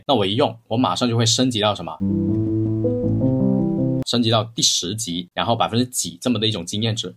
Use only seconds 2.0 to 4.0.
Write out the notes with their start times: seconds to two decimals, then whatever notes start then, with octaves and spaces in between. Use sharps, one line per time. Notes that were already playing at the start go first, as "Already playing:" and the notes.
Already playing: G2
2.09 E3
2.28 A2
2.46 A2
2.65 A2
2.84 B3
3.03 A1
3.21 C3
3.40 G3
3.58 E3
3.78 C3